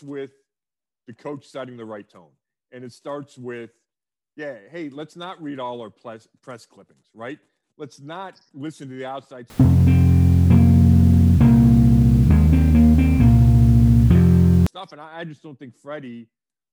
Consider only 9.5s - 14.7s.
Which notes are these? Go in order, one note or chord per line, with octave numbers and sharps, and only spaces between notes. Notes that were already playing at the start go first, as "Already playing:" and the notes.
F2 C3 C4
C4
F2 C3 A#3
C2 A#2 A#3
D#2 G#3
C4
A#3
C4
C2 A#2 A#3
F2 C3 F3